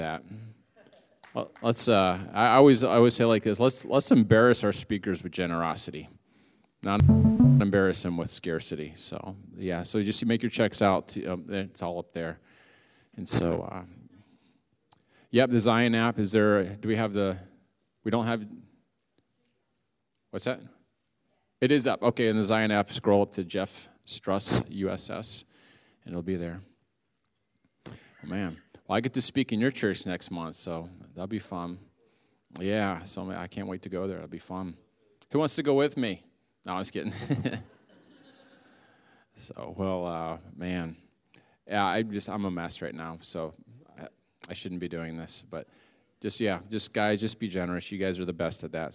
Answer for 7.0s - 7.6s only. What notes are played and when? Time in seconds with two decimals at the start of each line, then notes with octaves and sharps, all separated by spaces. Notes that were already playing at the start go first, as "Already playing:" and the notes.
Already playing: F#2 C#3
7.09 A3
7.24 A3
7.40 C#3 B3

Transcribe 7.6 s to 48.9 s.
embarrass them with scarcity. So yeah. So just make your checks out. To, um, it's all up there. And so, uh, yep. The Zion app. Is there? Do we have the? We don't have. What's that? It is up. Okay. In the Zion app, scroll up to Jeff Struss USS, and it'll be there. Oh man. Well, I get to speak in your church next month, so that'll be fun. Yeah, so I can't wait to go there. It'll be fun. Who wants to go with me? No, I'm just kidding. so, well, uh, man, yeah, I just I'm a mess right now, so I, I shouldn't be doing this. But just yeah, just guys, just be generous. You guys are the best at that.